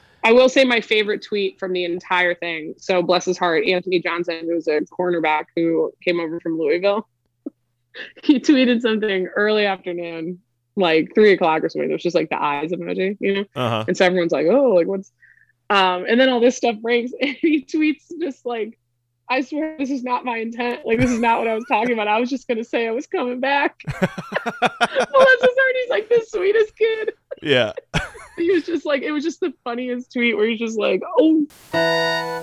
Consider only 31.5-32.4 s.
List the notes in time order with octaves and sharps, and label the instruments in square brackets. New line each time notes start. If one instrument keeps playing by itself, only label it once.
[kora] E3 [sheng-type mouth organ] B4 F#5 A5 [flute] E5 [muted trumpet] A#5